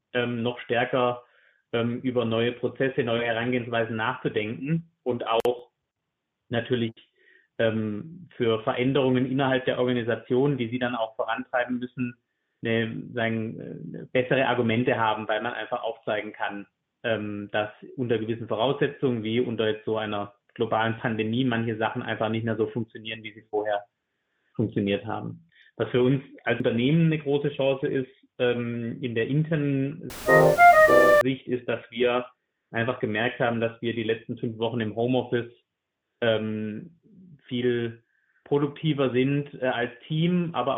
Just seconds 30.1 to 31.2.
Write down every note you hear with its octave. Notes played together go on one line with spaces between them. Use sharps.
F2 C3 D#3 D#5
D5
F5
D#5
C2 B2 D5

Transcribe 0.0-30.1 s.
ähm, noch stärker ähm, über neue Prozesse, neue Herangehensweisen nachzudenken und auch natürlich ähm, für Veränderungen innerhalb der Organisation, die sie dann auch vorantreiben müssen, eine, sagen, bessere Argumente haben, weil man einfach aufzeigen kann, ähm, dass unter gewissen Voraussetzungen wie unter jetzt so einer globalen Pandemie manche Sachen einfach nicht mehr so funktionieren, wie sie vorher funktioniert haben. Was für uns als Unternehmen eine große Chance ist, ähm, in der internen